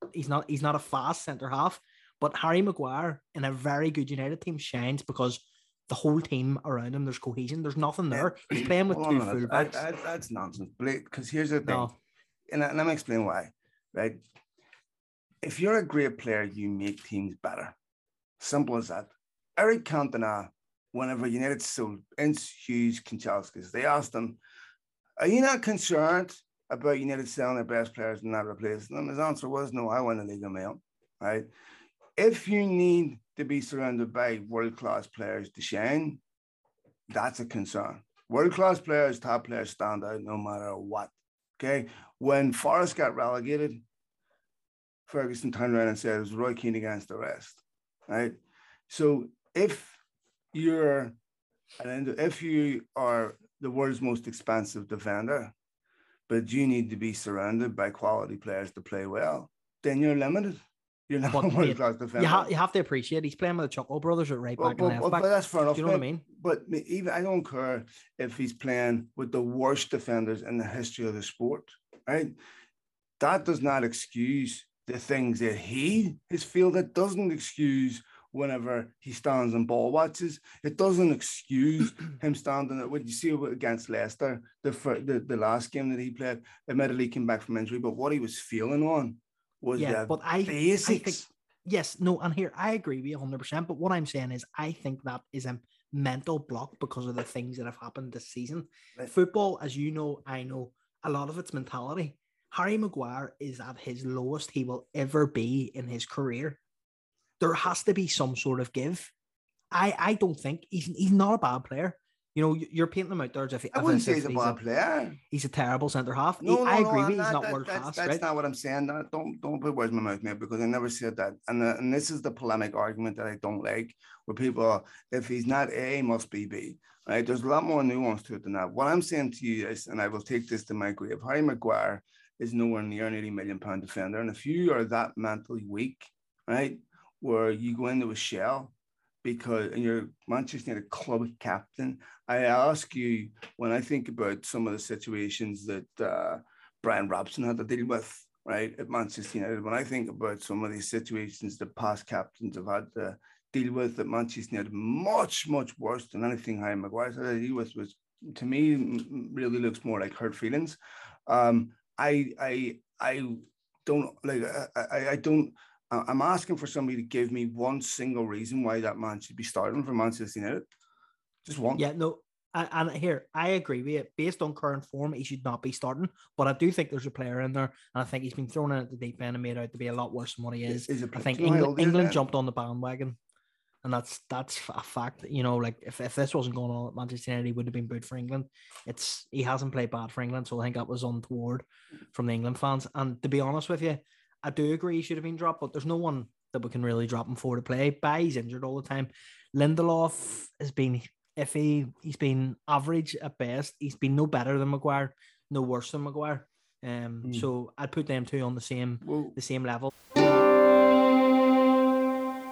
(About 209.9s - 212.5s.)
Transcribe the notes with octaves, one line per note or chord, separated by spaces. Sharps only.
G3 C4 D4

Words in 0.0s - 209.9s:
He's not. He's not a fast centre half, but Harry Maguire in a very good United team shines because the whole team around him. There's cohesion. There's nothing there. He's playing with two fullbacks. that's nonsense. Blake. Because here's the thing. No and let me explain why, right? If you're a great player, you make teams better. Simple as that. Eric Cantona, whenever United sold Ince Hughes Kanchelskis, they asked him, Are you not concerned about United selling their best players and not replacing them? His answer was, No, I want to leave them out. Right? If you need to be surrounded by world class players to shine, that's a concern. World class players, top players stand out no matter what. Okay. When Forest got relegated, Ferguson turned around and said it was Roy Keane against the rest. Right. So if you're and if you are the world's most expensive defender, but you need to be surrounded by quality players to play well, then you're limited. You're not but, world class defender. You, ha- you have to appreciate he's playing with the Chuckle brothers at right back but, and left back. But that's fair enough. Do you know what I mean? But even I don't care if he's playing with the worst defenders in the history of the sport. Right? That does not excuse the things that he has feel. That doesn't excuse whenever he stands and ball watches. It doesn't excuse him standing. What you see against Leicester, the, the the last game that he played, admittedly came back from injury, but what he was feeling on was yeah, but I, basics. I think, yes, no, and here I agree with you 100%. But what I'm saying is, I think that is a mental block because of the things that have happened this season. Right. Football, as you know, I know a lot of its mentality. Harry Maguire is at his lowest he will ever be in his career. There has to be some sort of give. I, I don't think he's he's not a bad player. You know, you're painting him out there as if I wouldn't say he's a bad player. He's a terrible centre half. No, he, no, I agree no, with He's not that, world that's, class. That's right? not what I'm saying. Don't don't put words in my mouth, mate, because I never said that. And uh, and this is the polemic argument that I don't like, where people, are, if he's not A, he must be B. Right? There's a lot more nuance to it than that. What I'm saying to you is, and I will take this to my grave, Harry Maguire is nowhere near an 80 million pound defender. And if you are that mentally weak, right, where you go into a shell because and you're Manchester United club captain. I ask you when I think about some of the situations that uh, Brian Robson had to deal with, right, at Manchester United. When I think about some of these situations that past captains have had to deal with at Manchester United, much much worse than anything Harry Maguire had to deal with was to me really looks more like hurt feelings. Um, I I I don't like I, I don't I'm asking for somebody to give me one single reason why that man should be starting for Manchester United. Just one. Yeah, no. And, here, I agree with it. Based on current form, he should not be starting. But I do think there's a player in there, and I think he's been thrown in at the deep end and made out to be a lot worse than what he is. is, is I think England, England jumped on the bandwagon, and that's that's a fact. You know, like if, if this wasn't going on at Manchester United, he would have been booed for England. It's he hasn't played bad for England, so I think that was untoward from the England fans. And to be honest with you, I do agree he should have been dropped, but there's no one that we can really drop him for to play. Bailly's injured all the time. Lindelof has been iffy. He's been average at best. He's been no better than Maguire, no worse than Maguire. Um, mm. so I'd put them two on the same well, the same level.